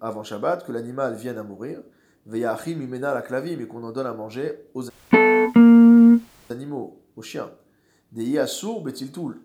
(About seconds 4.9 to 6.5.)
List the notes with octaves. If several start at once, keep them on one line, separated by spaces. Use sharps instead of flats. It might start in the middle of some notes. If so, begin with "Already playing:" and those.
B3 A4
A#3